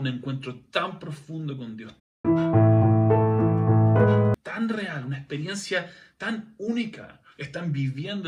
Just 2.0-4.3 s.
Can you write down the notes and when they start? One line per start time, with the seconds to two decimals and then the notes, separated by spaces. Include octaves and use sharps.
2.24 E3 E4
2.53 A2
2.82 A2
3.10 A3 A4
3.39 E3
3.67 A2
3.95 G#3 B4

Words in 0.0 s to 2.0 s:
un encuentro tan profundo con Dios,